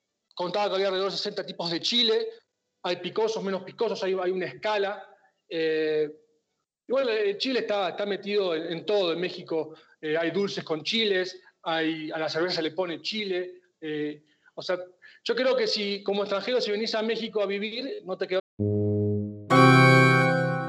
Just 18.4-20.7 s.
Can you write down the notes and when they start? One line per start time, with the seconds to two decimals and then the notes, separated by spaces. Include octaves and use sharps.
18.59 G#2
19.50 C3 E3 C4 F#4 G5 C#6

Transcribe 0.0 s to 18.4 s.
contaba que había alrededor de 60 tipos de chile, hay picosos, menos picosos, hay, hay una escala. Eh, y bueno, el chile está, está metido en, todo, en México hay dulces con chiles, a la cerveza le pone chile. Eh, o sea, yo creo que si como extranjero, si venís a México a vivir, no te queda